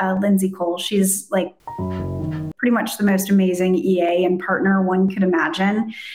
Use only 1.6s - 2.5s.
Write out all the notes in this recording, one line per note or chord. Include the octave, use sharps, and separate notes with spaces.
A#5
F#2 B5
F#1
D#3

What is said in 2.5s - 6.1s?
pretty much the most amazing EA and partner one could imagine.